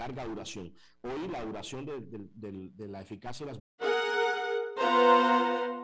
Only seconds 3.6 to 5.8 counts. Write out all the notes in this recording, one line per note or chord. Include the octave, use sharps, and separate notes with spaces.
G#4 A#4 F#5
B3 F4 B4 C5 F#5 A#5